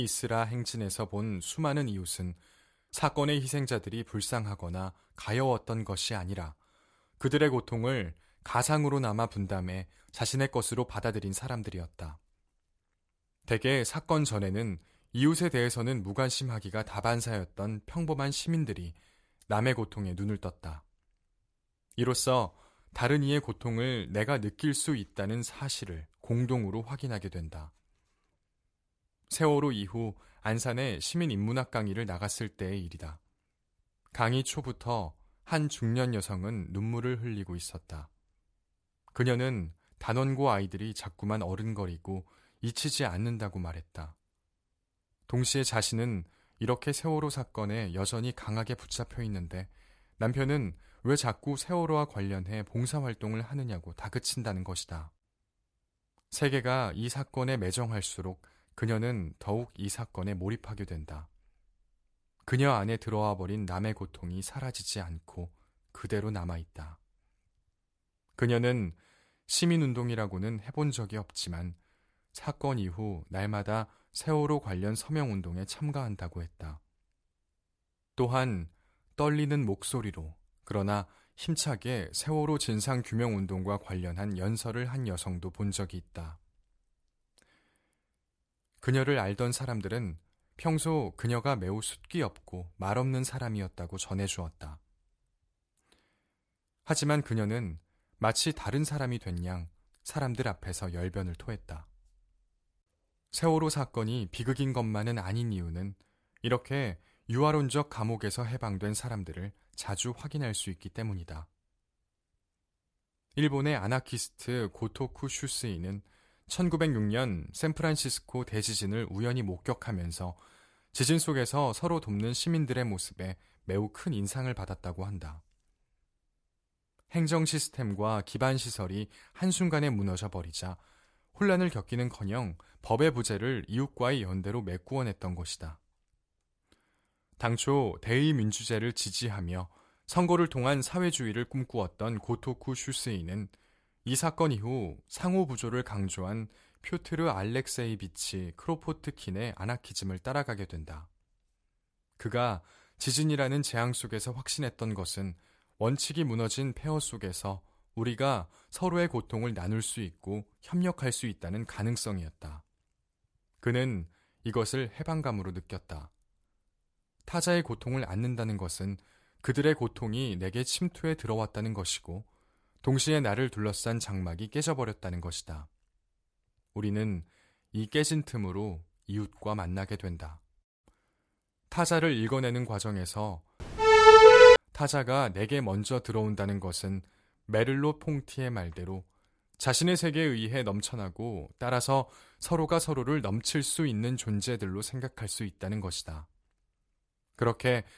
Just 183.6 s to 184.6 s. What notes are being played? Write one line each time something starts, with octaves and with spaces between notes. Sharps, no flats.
A4
B4